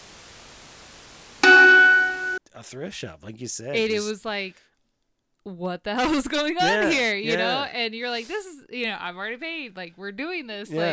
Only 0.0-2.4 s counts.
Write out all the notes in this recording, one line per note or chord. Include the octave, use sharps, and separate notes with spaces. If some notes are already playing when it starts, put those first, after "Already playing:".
F#4